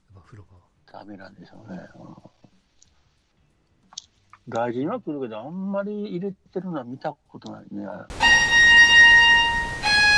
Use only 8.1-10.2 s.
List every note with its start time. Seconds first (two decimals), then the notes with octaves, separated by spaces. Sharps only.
8.20 A#5
9.82 G#5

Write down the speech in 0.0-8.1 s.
やっぱ風呂場は。ダメなんでしょうね。うん外人は来るけど、あんまり入れてるのは見たことないね。